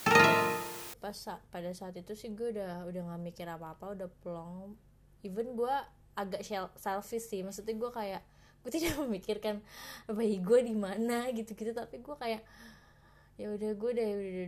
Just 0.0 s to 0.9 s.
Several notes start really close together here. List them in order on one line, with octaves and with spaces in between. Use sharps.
A4 A#4 D#5 F4 E5